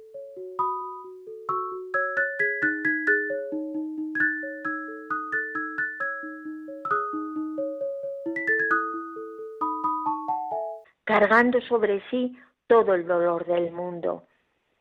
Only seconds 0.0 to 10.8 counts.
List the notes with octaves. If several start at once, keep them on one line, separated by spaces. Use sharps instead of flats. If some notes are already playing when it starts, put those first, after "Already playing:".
Already playing: A4
C#5
F#4
F#4 B5 D#6
F#4
F#4
A4
F#4 C#6 E6
F#4
C#5 E6 G#6
C#5 F#6 A6
G#4 G#6 B6
D#4 F#6 A6
D#4 G#6 B6
G#4 F#6 A6
C#5
D#4
D#4
D#4
G#6
D#4 F#6 A6
C#5
D#4 E6 G#6
A4
D#4 D#6 F#6
A4 F#6 A6
D#4 E6 G#6
D#4 F#6 A6
C#5 E6 G#6
D#4
D#4
C#5
E6
G#4 D#6 F#6
D#4
D#4
C#5
C#5
C#5
E4
B6
A4 A6
G#6
E4 D#6 F#6
E4
A4
A4
D#4 B5 D#6
D#4 B5 D#6
D#4 A5 C#6
D#4 F#5 A5
A4 E5 G#5